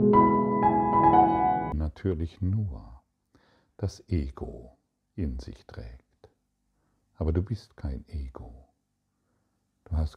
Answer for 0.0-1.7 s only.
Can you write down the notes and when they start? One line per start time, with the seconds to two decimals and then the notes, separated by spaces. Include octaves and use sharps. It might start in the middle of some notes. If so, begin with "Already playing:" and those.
Already playing: B2 G#3
0.13 B5
0.63 G#5
0.93 B5
1.03 G#5
1.13 F#5